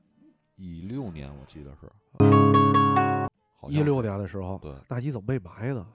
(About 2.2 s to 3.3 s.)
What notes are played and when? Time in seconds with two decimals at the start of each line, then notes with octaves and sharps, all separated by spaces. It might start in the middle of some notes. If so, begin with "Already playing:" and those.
Already playing: G#2 C#3 D#6
2.32 C#5
2.54 C#5
2.74 C#5
2.96 F#4